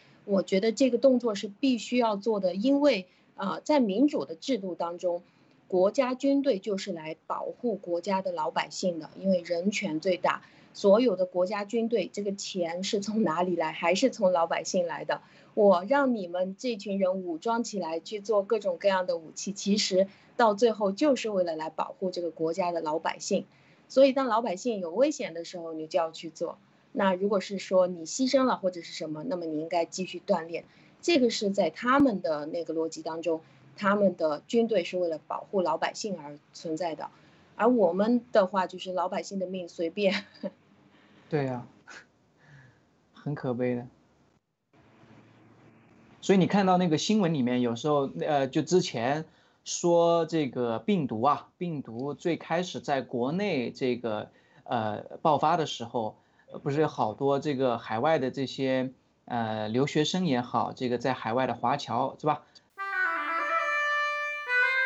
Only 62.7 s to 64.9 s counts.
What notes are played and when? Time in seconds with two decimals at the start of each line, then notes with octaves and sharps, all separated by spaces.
62.79 G4
62.93 F#4
63.05 E4
63.16 D4
63.28 E4
63.39 D5
63.50 E5
63.59 D5
64.47 B4
64.63 C5